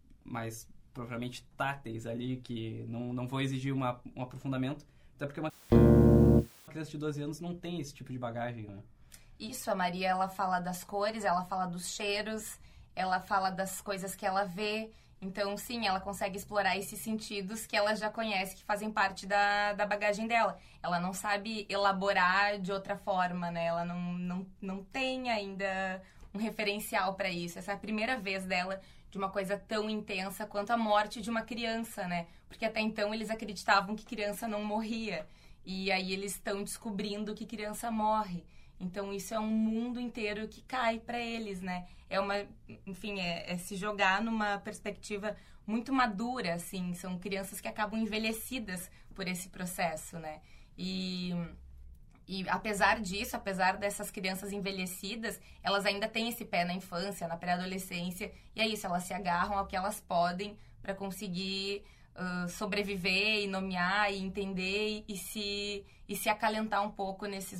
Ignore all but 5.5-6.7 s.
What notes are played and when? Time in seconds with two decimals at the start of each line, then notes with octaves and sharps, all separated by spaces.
5.72 D2 A#2